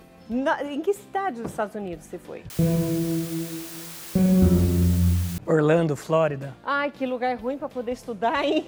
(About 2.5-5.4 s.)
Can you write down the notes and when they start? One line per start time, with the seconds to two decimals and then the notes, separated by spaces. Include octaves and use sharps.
2.59 E3
4.15 F#3
4.42 F2